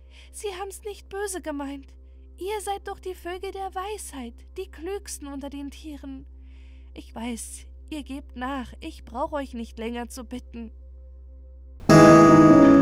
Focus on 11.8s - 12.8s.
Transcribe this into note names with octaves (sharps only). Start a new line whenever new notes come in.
D#3 E3 G#3
D#3
D#4
C#4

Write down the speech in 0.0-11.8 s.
Sie haben's nicht böse gemeint. Ihr seid doch die Vögel der Weisheit, die klügsten unter den Tieren. Ich weiß, ihr gebt nach, ich brauche euch nicht länger zu bitten.